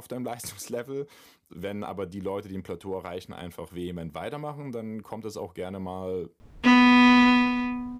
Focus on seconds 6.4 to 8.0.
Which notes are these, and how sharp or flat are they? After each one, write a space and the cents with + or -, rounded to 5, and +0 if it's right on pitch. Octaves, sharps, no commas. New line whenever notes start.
B3 +0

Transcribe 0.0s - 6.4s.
auf deinem Leistungslevel. Wenn aber die Leute, die ein Plateau erreichen, einfach vehement weitermachen, dann kommt es auch gerne mal,